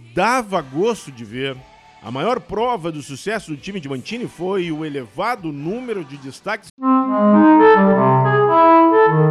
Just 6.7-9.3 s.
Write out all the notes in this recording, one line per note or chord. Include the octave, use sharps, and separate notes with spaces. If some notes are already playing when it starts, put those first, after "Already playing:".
C4
G#3
D#4
A4
G3
C3
G#4
E4
A4
D#3